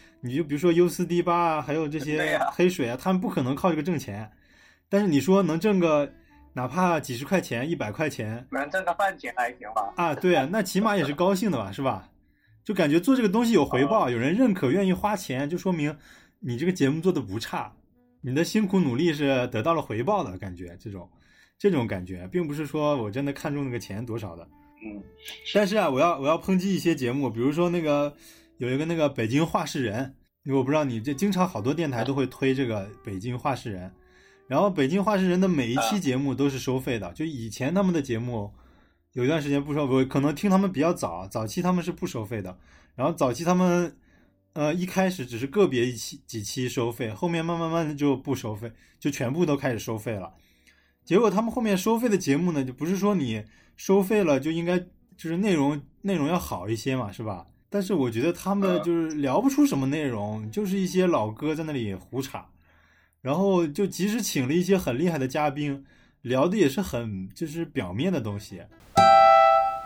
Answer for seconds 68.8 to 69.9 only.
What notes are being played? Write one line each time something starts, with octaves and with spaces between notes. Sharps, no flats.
E5 G5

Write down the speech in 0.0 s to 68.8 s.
你就比如说四 D 八啊，还有这些黑水啊，他们不可能靠这个挣钱。但是你说能挣个哪怕几十块钱、一百块钱能挣个饭钱还行吧？啊，对啊，那起码也是高兴的吧，是吧？就感觉做这个东西有回报，有人认可，愿意花钱，就说明你这个节目做的不差，你的辛苦努力是得到了回报的感觉，这种这种感觉，并不是说我真的看中那个钱多少的。嗯，但是啊，我要我要抨击一些节目，比如说那个有一个那个北京话事人，我不知道你这经常好多电台都会推这个北京话事人，然后北京话事人的每一期节目都是收费的，就以前他们的节目有一段时间不收，我可能听他们比较早，早期他们是不收费的，然后早期他们呃一开始只是个别一期几期收费，后面慢慢慢的就不收费，就全部都开始收费了。结果他们后面收费的节目呢，就不是说你收费了就应该就是内容内容要好一些嘛，是吧？但是我觉得他们嗯就是聊不出什么内容，就是一些老哥在那里胡扯，然后就即使请了一些很厉害的嘉宾，聊的也是很就是表面的东西，